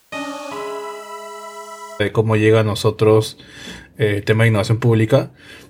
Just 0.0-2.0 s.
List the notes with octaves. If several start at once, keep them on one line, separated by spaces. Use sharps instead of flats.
C#4 D4 D#5
G#3 E5 B5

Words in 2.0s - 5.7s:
de cómo llega a nosotros eh, el tema de innovación pública.